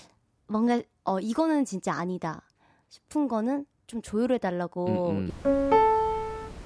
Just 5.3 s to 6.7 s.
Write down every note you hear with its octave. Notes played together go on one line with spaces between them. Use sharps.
C#4
A4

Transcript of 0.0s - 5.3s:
뭔가 어 이거는 진짜 아니다 싶은 거는 좀 조율해 달라고 음, 음.